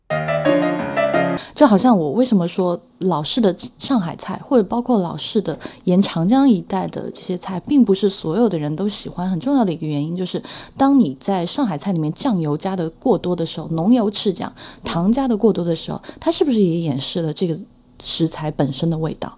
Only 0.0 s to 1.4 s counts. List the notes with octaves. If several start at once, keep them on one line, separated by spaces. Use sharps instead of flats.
D#2 D#5 F5
D5 E5
D3 F3 C#5 D#5
D#5 F5
C#2
D5 E5
C#3 F3 D#5 F5